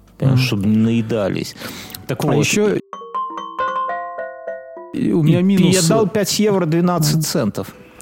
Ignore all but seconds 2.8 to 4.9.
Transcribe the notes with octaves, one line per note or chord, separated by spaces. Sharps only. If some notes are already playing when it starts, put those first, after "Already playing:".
Already playing: G4
C#6
A#4
C6
E4
C#6
C5 C6
C#6
C6
C5 F5
C5 E5
C5 E5
F4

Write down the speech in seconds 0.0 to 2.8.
чтобы не наедались. Так а вот, еще